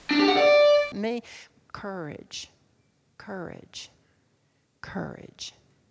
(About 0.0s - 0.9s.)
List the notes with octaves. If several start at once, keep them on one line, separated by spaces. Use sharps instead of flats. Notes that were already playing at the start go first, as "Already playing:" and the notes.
D4
G4
F#5
D5